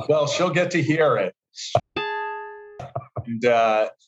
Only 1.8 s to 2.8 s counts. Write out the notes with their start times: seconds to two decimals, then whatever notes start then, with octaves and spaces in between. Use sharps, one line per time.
1.96 G#4 A5